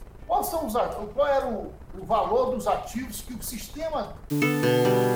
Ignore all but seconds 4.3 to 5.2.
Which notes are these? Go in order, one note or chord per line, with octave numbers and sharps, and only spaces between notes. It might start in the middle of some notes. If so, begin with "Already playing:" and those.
Already playing: D3
B3 A4
B2
G3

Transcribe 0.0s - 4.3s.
Quais são os, qual era o, o valor dos ativos que o Sistema